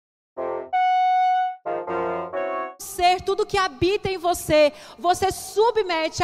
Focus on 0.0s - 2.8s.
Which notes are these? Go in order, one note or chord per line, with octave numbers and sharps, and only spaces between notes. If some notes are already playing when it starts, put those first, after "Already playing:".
F2 C3
F#5
G#2 D#3 F3
F#2 F3
C4 C#4 E4 F#4 C#5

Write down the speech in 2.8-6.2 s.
ser, tudo que habita em você, você submete